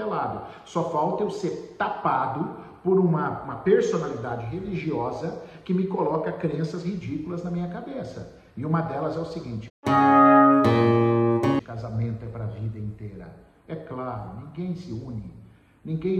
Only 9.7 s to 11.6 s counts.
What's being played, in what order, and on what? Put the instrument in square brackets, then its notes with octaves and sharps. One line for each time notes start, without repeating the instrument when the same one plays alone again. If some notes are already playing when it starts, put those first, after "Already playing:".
[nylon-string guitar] C#3 [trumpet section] C#4 G#4 D#5 F#5
[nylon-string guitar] A#2
C#3